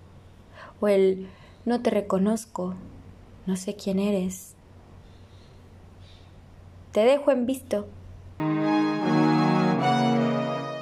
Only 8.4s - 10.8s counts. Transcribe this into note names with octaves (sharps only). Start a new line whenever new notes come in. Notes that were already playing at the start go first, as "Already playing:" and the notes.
Already playing: D#3 G#3 D#4
G#5
D#3 F#3 A#3 G#5
C#3 E3 A#3 F#5
D#5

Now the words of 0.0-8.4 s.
O el no te reconozco, no sé quién eres. Te dejo en visto,